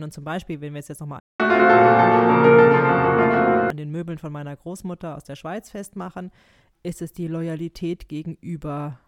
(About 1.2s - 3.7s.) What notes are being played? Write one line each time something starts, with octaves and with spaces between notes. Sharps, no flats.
A3 F#4
F4
C4 F#4
A#2 A4
A#2 F#4
F3 A4
A#3
C#3 A#4
C#3 A#4
C3 A4
F3 F4
F2 F#4
A#3 F#4
A3 F4
C4 F#4
A2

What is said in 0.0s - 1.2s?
Und zum Beispiel, wenn wir es jetzt nochmal